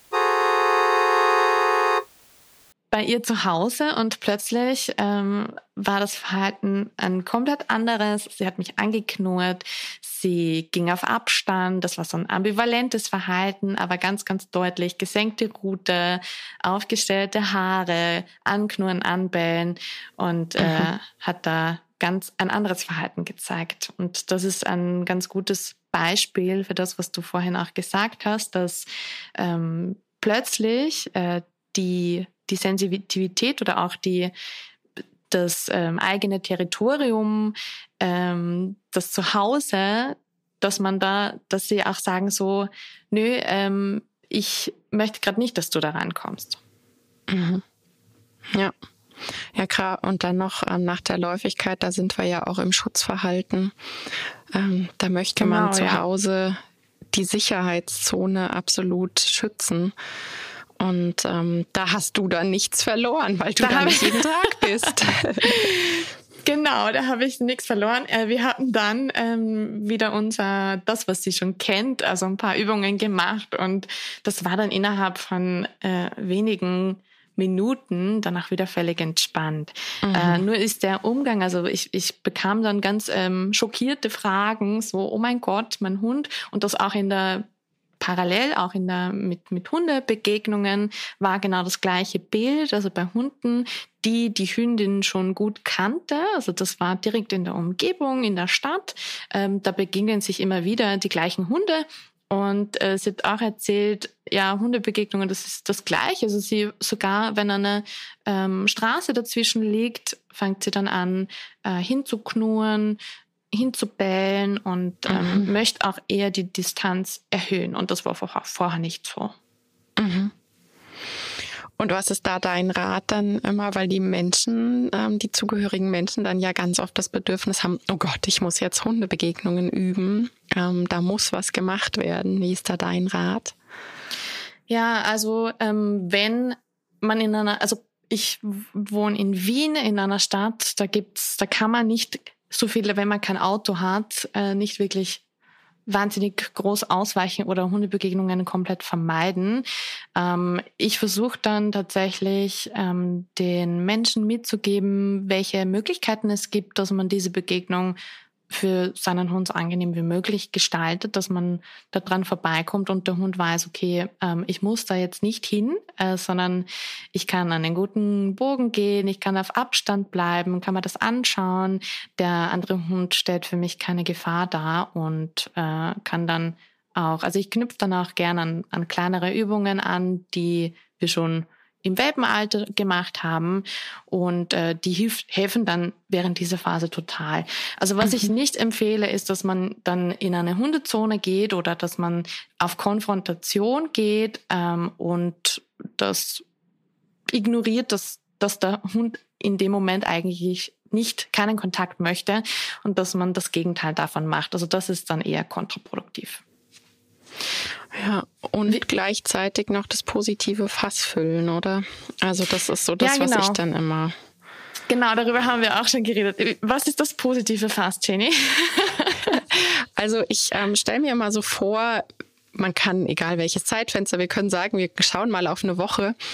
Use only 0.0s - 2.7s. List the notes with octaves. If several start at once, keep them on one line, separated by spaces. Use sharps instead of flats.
F#4 G#4 A4 C5 A#5 D#6